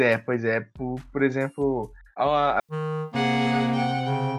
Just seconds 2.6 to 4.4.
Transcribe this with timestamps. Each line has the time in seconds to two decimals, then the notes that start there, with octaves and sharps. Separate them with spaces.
2.71 D#3
3.14 C3 A#3 G#4 F#5
3.74 F#5 G5
4.05 C#3 G5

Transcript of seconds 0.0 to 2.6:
é, pois é. Por, por exemplo, a,